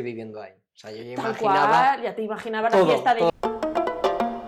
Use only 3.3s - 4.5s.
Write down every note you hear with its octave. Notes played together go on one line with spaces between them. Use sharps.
A#3 A4
D#4
E4 F4
B4
F3 G4 D5
A#3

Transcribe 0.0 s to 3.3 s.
viviendo ahí. O sea, yo ya Tal imaginaba cual, ya te imaginabas todo, la fiesta de todo,